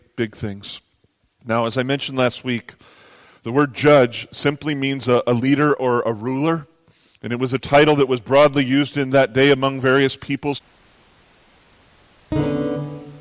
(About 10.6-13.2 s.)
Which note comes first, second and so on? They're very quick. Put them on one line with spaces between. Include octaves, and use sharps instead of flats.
D#4 D3 B3 C#4